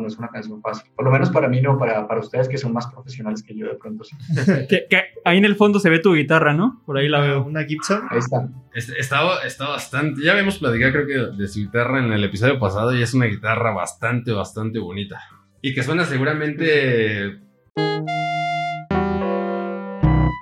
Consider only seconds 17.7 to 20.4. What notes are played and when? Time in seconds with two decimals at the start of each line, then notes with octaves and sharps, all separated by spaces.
17.77 D#3 G#4
18.08 F5
18.91 E2 G3 F#4
19.21 F4 B4 C#5
20.03 B1 D#3 B5